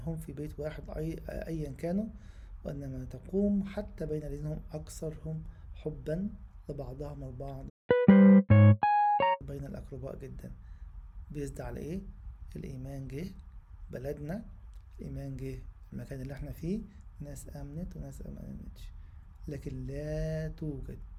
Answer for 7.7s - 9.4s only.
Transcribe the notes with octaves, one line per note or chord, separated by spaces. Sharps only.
B4
G3 B4 C5
G#2 C#5
G#5
C#5 A#5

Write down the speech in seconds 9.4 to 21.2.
بين الأقرباء جدا. بيزد على إيه؟ الإيمان جه بلدنا. الإيمان جه المكان اللي إحنا فيه. ناس آمنت وناس آمنتش. لكن لا توجد